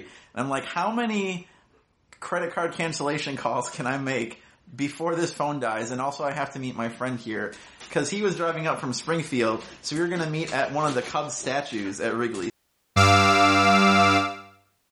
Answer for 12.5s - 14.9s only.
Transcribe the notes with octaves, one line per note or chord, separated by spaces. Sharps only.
G2 F5 D6 E6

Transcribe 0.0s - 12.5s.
And I'm like, how many credit card cancellation calls can I make before this phone dies? And also I have to meet my friend here because he was driving up from Springfield. So we were to meet at one of the Cubs statues at Wrigley.